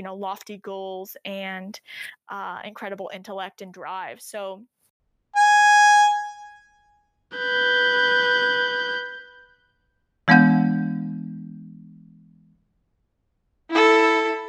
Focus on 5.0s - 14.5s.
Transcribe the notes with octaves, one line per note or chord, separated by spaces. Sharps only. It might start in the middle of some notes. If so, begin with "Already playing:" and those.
G#5
B4 G6
E3 G#3 B3 D4 F#5 G6
E4 A4